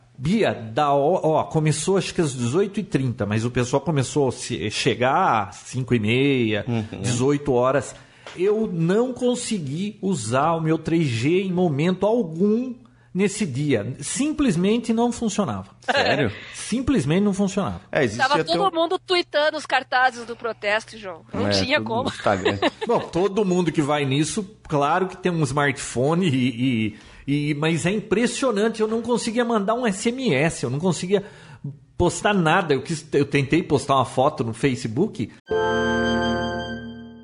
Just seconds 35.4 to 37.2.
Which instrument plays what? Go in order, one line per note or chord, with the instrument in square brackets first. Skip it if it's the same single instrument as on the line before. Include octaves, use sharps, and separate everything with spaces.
[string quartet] D#2 A#2 G6 [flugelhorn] F3 [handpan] A4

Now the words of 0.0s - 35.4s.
Bia, da, ó, começou acho que às 18h30, mas o pessoal começou a chegar às 5h30, uhum. 18 horas. Eu não consegui usar o meu 3G em momento algum nesse dia. Simplesmente não funcionava. Sério? Simplesmente não funcionava. É, Estava todo mundo tweetando os cartazes do protesto, João. Não é, tinha como. Bom, todo mundo que vai nisso, claro que tem um smartphone e, e, e, mas é impressionante. Eu não conseguia mandar um SMS, eu não conseguia postar nada. Eu, quis, eu tentei postar uma foto no Facebook,